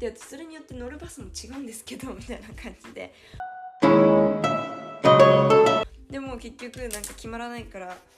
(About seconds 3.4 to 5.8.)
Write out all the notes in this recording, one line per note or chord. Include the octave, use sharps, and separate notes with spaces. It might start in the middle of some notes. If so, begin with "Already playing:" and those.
Already playing: F#5
D#2 D#3 G#3 C#4 E4
E5
C#2 C#3 F#3 D#5
C#5
A4
E5